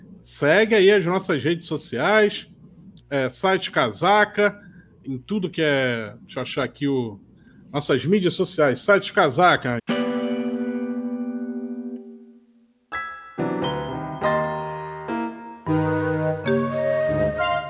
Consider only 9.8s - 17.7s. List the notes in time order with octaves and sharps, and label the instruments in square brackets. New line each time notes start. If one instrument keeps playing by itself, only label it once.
[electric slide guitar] A#3 B3 G4 B4 D5
[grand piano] E6 G#6 B6
C3 E3 F#3 B3 D4
D2 B4 A#5 G7
C2 D#3
D#2 A#3 D#5 C6 A6
A#3 E4
[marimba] G2 [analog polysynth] D#3 D#4 [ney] B4
[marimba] C#3 A#3 G4 [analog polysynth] C#5
[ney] D#5
[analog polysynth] D2 G#2
F5 C6 F6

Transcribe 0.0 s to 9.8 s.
Segue aí as nossas redes sociais, é, site Casaca, em tudo que é. Deixa eu achar aqui o. Nossas mídias sociais, site Casaca,